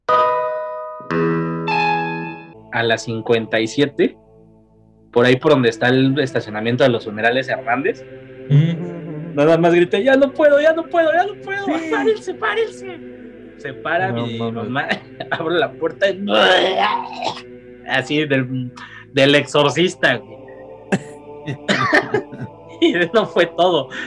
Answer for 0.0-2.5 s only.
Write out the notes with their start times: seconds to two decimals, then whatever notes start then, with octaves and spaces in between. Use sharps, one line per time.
0.09 B4 D#5 D#6
1.11 E2
1.68 G#5 A5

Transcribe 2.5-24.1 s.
a las 57, por ahí por donde está el estacionamiento de los funerales Hernández, Ujú. Nada más grité, ya no puedo, ya no puedo, ya no puedo, Sí. párense, párense. Se para No, mi no, no. mamá, abro la puerta y... Así del, del exorcista, y no fue todo.